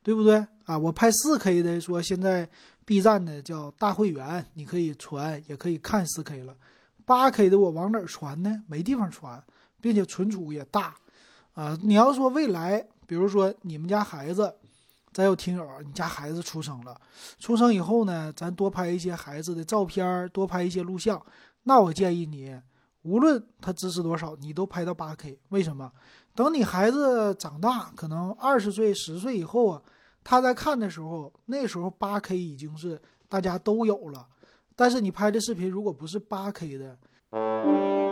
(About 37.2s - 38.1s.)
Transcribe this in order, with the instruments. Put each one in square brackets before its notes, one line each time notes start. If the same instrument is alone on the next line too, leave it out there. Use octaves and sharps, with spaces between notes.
[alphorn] A2
[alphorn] G3 [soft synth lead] D4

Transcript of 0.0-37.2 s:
对不对啊？我拍四 K 的，说现在 B 站的叫大会员，你可以传，也可以看四 K 了。八 K 的我往哪儿传呢？没地方传，并且存储也大啊。你要说未来，比如说你们家孩子，咱有听友，你家孩子出生了，出生以后呢，咱多拍一些孩子的照片，多拍一些录像，那我建议你。无论他支持多少，你都拍到八 K。为什么？等你孩子长大，可能二十岁、十岁以后啊，他在看的时候，那时候八 K 已经是大家都有了。但是你拍的视频如果不是八 K 的，